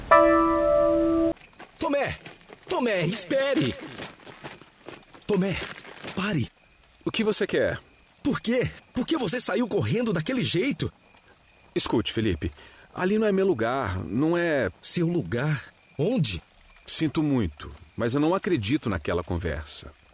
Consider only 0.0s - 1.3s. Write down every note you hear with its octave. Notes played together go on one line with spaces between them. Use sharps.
E4 D5 E5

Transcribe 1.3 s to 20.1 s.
Tomé! Tomé, espere! Tomé, pare! O que você quer? Por quê? Por que você saiu correndo daquele jeito? Escute, Felipe. Ali não é meu lugar, não é. Seu lugar? Onde? Sinto muito, mas eu não acredito naquela conversa.